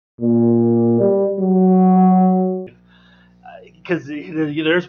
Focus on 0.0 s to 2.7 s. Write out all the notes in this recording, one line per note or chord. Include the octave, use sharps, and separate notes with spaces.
A#2
G3
F#3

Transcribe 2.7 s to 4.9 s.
if. Because there's a